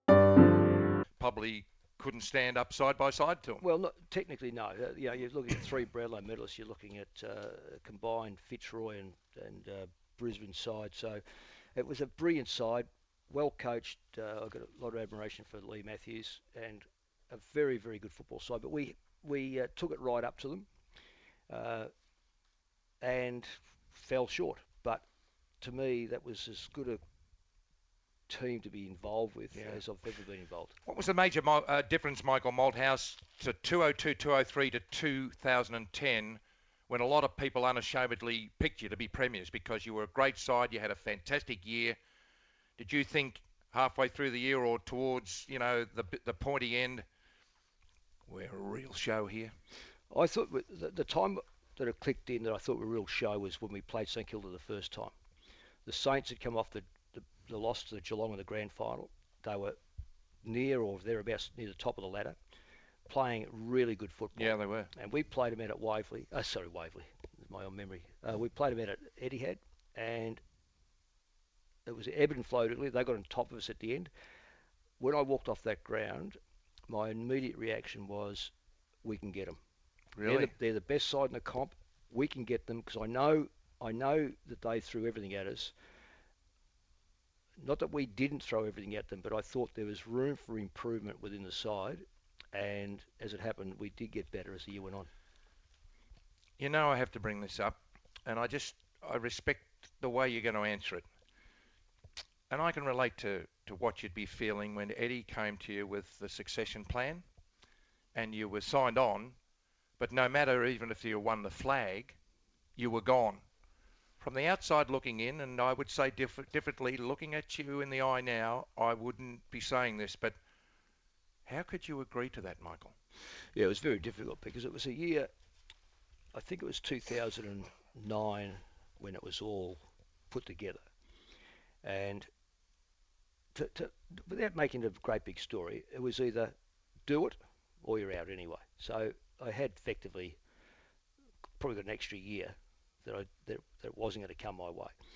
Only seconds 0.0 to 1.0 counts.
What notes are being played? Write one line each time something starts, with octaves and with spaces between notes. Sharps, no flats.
G2 D5
D3 F3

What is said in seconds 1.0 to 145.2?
probably couldn't stand up side by side to them. Well, not, technically, no. Uh, you know, you're looking at three Brownlow medalists. You're looking at uh, combined Fitzroy and, and uh, Brisbane side. So it was a brilliant side, well coached. Uh, I've got a lot of admiration for Leigh Matthews and a very, very good football side. But we we uh, took it right up to them uh, and fell short. But to me, that was as good a team to be involved with Yeah. as I've ever been involved. What was the major mo- uh, difference, Michael Malthouse, to 202, 203 to 2010 when a lot of people unashamedly picked you to be premiers because you were a great side, you had a fantastic year? Did you think halfway through the year or towards, you know, the the pointy end, we're a real show here? I thought the, the time that it clicked in that I thought we were a real show was when we played St Kilda the first time. The Saints had come off the, the, the loss to the Geelong in the grand final. They were near or thereabouts near the top of the ladder, playing really good football. Yeah, they were. And we played them out at Waverley. Oh, sorry, Waverley. My own memory. Uh, we played them out at Etihad, and it was ebb and flow. They got on top of us at the end. When I walked off that ground, my immediate reaction was, "We can get them. Really? They're the, they're the best side in the comp. We can get them because I know I know that they threw everything at us. Not that we didn't throw everything at them, but I thought there was room for improvement within the side. And as it happened, we did get better as the year went on. You know, I have to bring this up, and I just I respect the way you're going to answer it, and I can relate to to what you'd be feeling when Eddie came to you with the succession plan, and you were signed on, but no matter even if you won the flag, you were gone. From the outside looking in, and I would say diff- differently, looking at you in the eye now, I wouldn't be saying this, but how could you agree to that, Michael? Yeah, it was very difficult because it was a year, I think it was 2009 when it was all put together. And to, to, without making it a great big story, it was either do it or you're out anyway. So I had effectively probably got an extra year that I that, that wasn't going to come my way.